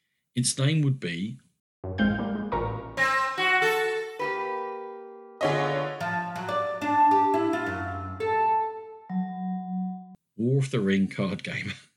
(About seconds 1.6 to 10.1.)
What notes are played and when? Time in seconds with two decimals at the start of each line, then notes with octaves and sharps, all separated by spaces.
1.84 F#2
1.98 A1 G#3 C4 F5 G6
2.19 G3 A#3
2.35 G#3
2.52 A1 A#2 A#4 A#5 C#6
2.97 C4
3.38 F#4
3.62 A4
4.19 A#3 G4 B4
5.41 D3 B3 F4 G#4 C#5 D#5
6.01 F3
6.36 F#3
6.49 D5
6.81 D4
7.11 G4
7.34 E4
7.53 F4
7.66 F#2
8.20 A4
9.10 F#3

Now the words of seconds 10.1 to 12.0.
War of the Ring card game.